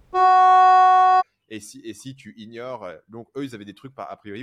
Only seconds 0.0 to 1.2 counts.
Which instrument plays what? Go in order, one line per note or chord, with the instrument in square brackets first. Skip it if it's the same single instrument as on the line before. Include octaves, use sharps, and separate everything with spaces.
[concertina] F#4